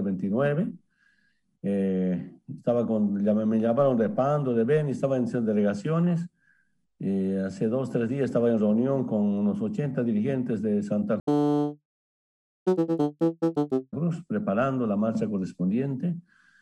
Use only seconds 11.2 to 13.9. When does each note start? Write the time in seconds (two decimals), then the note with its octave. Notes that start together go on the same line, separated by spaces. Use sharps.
11.28 D3
12.67 F#3
12.77 E3
12.89 E3
12.99 D3
13.21 E3
13.42 E3
13.57 D3
13.72 C3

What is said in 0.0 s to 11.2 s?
al 29. Eh, estaba con, me llamaron de Pando, de Ben, estaba en delegaciones eh, hace dos, tres días estaba en reunión con unos 80 dirigentes de Santa